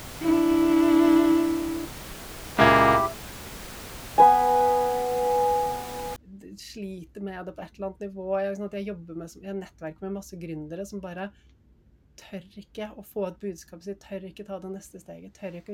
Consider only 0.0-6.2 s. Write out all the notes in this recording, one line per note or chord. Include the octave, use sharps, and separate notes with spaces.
D4 E4
C#2 A#2 A#3 E4 G4 E5 G#6
B3 B4 G#5